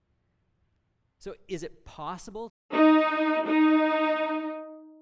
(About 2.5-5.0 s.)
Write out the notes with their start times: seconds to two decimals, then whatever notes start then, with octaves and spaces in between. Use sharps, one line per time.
2.73 D#4
3.47 D#4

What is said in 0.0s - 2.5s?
So, is it possible